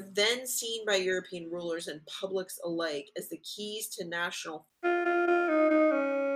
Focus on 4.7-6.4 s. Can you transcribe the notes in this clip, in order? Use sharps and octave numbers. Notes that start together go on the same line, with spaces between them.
F4
F4
F4
D#4
D#4
C#4